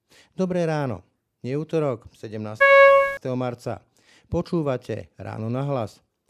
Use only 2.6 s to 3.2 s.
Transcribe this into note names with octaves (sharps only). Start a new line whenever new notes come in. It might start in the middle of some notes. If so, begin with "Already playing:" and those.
Already playing: C#5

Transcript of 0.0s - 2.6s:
Dobré ráno, je útorok 17.